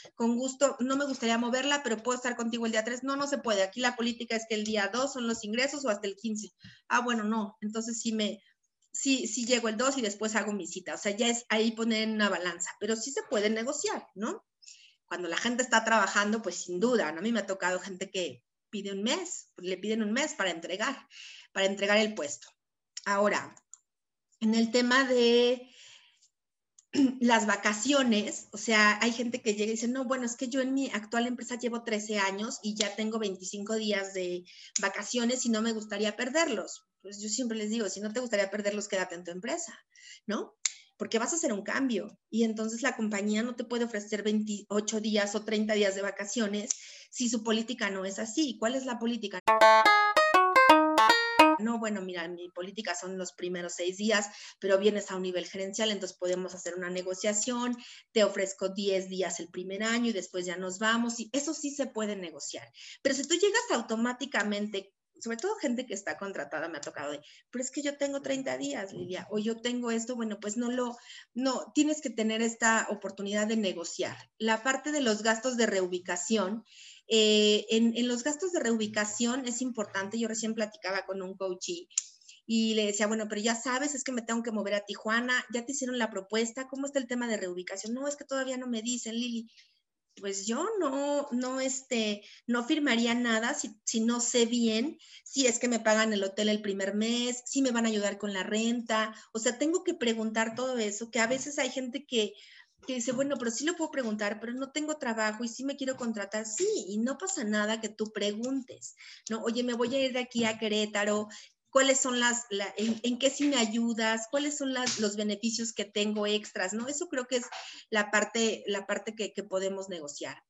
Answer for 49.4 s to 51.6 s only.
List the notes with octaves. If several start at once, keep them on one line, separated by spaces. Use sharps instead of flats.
A3
A3
G#4
D#5
F#4
C5
D#4
A3
A#4
D#4